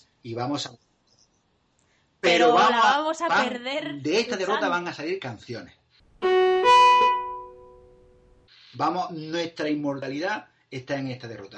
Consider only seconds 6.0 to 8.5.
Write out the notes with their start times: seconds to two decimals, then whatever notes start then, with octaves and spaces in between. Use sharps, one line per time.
6.22 F#4
6.64 B4